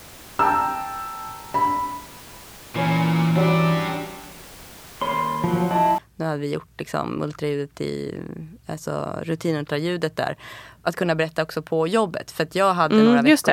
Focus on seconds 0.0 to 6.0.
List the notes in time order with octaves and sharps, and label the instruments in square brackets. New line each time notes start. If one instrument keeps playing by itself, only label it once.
[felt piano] G5 A5 E6 [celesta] A#5
[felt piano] B5
[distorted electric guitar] A#2 [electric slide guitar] E3 [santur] C#4 C#5 D5
[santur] F#3 G3 E6 [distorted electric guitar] D4 G4
[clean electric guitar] D#2 C#5 B5 [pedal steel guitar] C6
[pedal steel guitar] F3 F#3
[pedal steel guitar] E4 [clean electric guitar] D#5 A5